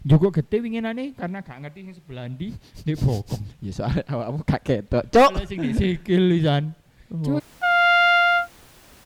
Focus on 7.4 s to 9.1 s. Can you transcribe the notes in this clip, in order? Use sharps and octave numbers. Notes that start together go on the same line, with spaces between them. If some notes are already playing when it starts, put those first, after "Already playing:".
F5